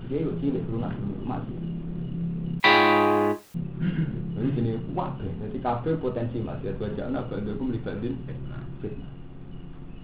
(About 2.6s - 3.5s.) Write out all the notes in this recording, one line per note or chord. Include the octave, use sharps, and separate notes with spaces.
G#2 G#3 F4 C#5 G5 B5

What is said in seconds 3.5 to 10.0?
Jadi gini, wah, jadi kabeh potensi maksiat wajahna bangga ku melibatin fitnah.